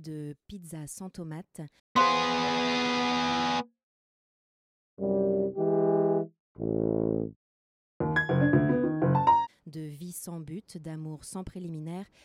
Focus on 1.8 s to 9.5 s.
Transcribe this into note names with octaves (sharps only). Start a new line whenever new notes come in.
B3 G#4 C5 F5 C6
C2 F#2 G3
E3 G#3 G4
A1
D#2
G#6
F#1
D4
D2
B3
D#3
F#1
A5
A#5